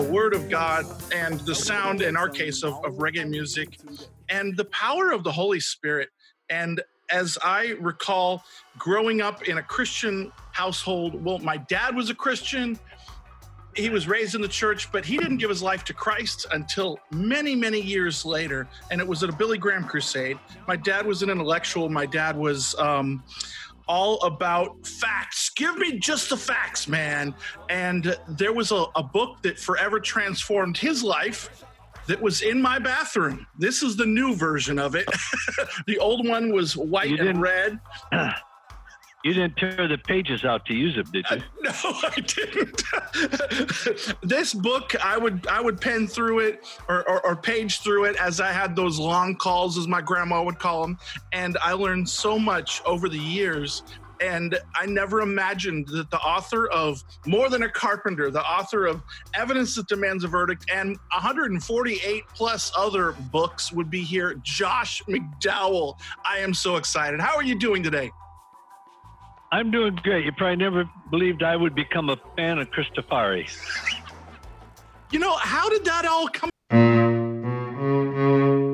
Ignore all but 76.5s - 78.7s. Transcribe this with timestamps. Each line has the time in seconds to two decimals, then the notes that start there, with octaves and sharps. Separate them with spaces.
76.71 A#2
77.43 B2
77.77 C#3
78.13 C#3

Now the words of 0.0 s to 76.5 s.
Word of God and the sound, in our case, of, of reggae music and the power of the Holy Spirit. And as I recall, growing up in a Christian household, well, my dad was a Christian. He was raised in the church, but he didn't give his life to Christ until many, many years later. And it was at a Billy Graham crusade. My dad was an intellectual. My dad was um, all about facts. Give me just the facts, man. And there was a, a book that forever transformed his life that was in my bathroom. This is the new version of it. the old one was white and red. You didn't tear the pages out to use them, did you? No, I didn't. this book, I would I would pen through it or, or, or page through it as I had those long calls, as my grandma would call them, and I learned so much over the years. And I never imagined that the author of More Than a Carpenter, the author of Evidence That Demands a Verdict, and 148 plus other books would be here. Josh McDowell. I am so excited. How are you doing today? I'm doing great. You probably never believed I would become a fan of Christafari. You know, how did that all come